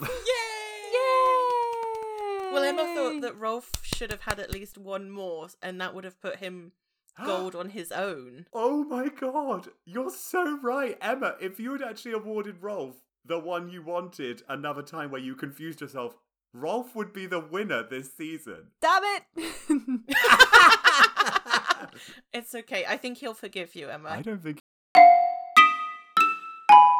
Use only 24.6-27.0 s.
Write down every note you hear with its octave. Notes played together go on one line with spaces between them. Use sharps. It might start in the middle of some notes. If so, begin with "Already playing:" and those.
F5 F#5
D#6 B6 D7 E7 G7
E6 E7
G#5 B5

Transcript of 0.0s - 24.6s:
Yay! Yay! Well, Emma thought that Rolf should have had at least one more, and that would have put him gold on his own. Oh my god, you're so right, Emma. If you had actually awarded Rolf the one you wanted another time where you confused yourself, Rolf would be the winner this season. Damn it! It's okay. I think he'll forgive you, Emma. I don't think